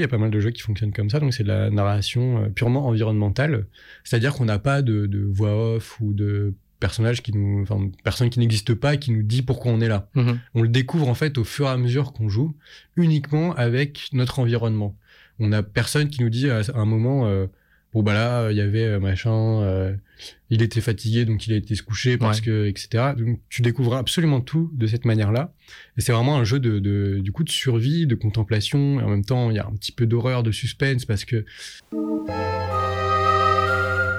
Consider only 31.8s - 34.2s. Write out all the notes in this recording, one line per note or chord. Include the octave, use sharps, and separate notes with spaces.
A3 D#4
F#2 A4 C5 E5 G#5
G4 D#5 D#6
F6